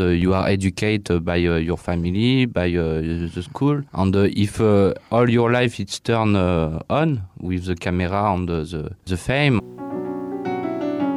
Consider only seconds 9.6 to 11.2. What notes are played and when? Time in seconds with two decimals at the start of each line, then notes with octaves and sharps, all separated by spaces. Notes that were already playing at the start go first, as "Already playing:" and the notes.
Already playing: B2 F#3
9.78 C#4
9.90 B2 F#3 D4
10.04 C#4
10.32 G4
10.45 B2 F#3 F#4
10.63 E4
10.81 D4
10.99 C#3 F#3 C#4